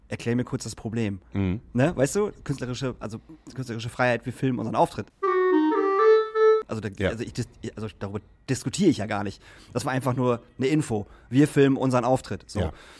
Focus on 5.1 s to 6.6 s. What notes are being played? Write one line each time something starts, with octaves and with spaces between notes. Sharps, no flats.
G4
F#4
D#4
A4
G4
A4
A4